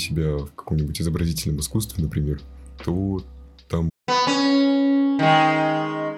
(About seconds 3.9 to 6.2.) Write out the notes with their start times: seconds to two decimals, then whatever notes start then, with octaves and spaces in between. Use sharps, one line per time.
4.08 B3
4.27 C#4
5.19 D#3 G#3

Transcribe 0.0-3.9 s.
себя в каком-нибудь изобразительном искусстве, например, то там